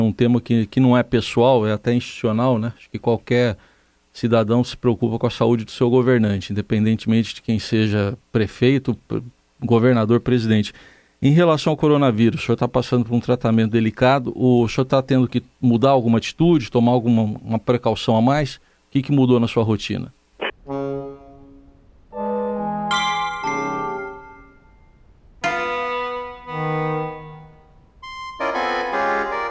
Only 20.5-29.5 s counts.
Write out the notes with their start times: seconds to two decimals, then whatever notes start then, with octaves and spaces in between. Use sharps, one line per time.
20.68 C#3
22.14 G#3 B4 D5 A5
22.57 E2 G#5
22.91 C6 D6 F6 B6
23.44 A#1 G#2 C#3 G4 A5 C7
25.44 B3 F4
26.47 D#3 B3
28.03 C6
28.40 C#4 E4 F4 A#4 D5 D#5
28.54 B3 C4 F4 A4 G#5 B5
28.92 G#3 C#4 F4 G4 G#4
29.31 A#4 D5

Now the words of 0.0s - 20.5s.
um tema que, que não é pessoal, é até institucional, né? Acho que qualquer cidadão se preocupa com a saúde do seu governante, independentemente de quem seja prefeito, governador, presidente. Em relação ao coronavírus, o senhor está passando por um tratamento delicado, o senhor está tendo que mudar alguma atitude, tomar alguma uma precaução a mais? O que, que mudou na sua rotina?